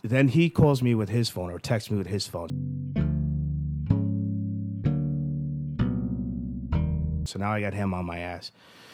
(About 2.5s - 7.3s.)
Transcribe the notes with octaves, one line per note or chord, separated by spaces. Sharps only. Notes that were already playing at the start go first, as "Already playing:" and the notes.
Already playing: F#2 C#3 F#3 B3
D2 D3 F3 A3
G#2 F3 G#3 C#4
D2 D3 F#3 A#3
C2 A#2 F#3 B3
F1 D#2 D#3 G3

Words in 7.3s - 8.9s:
So now I got him on my ass.